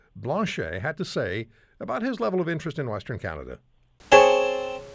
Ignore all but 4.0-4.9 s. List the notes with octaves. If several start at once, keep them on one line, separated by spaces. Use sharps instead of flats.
C4 G#4 C#5 G#5 A5